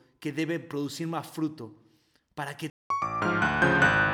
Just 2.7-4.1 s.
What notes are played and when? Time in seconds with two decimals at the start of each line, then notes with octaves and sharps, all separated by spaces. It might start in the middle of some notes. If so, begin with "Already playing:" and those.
2.90 C#6
3.02 A1 D6
3.22 G#2 F3 F6
3.42 D2 F#6
3.62 C#3 F3 G6
3.82 G#1 F#6